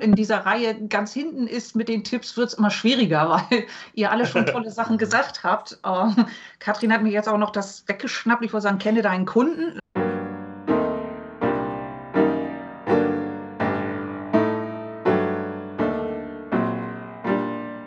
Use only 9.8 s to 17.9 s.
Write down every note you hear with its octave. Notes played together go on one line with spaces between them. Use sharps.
G2 F#3 A#3
D#2 D#3 A3 C4 D#4
C2 A#2 G3 A#3 D4
F#2 D#3 G3 A#3 D#4
G2 D3 F#3 A#3 D4
A1 G2 D3
A2 A3 D#4
G2 F#3 A3
D#2 D3 A3 D4
A#1 A#2 F#3 C4
A#2 G3 D4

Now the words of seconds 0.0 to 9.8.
in dieser Reihe ganz hinten ist mit den Tipps, wird es immer schwieriger, weil ihr alle schon tolle Sachen gesagt habt. Äh, Katrin hat mir jetzt auch noch das weggeschnappt. Ich wollte sagen, kenne deinen Kunden.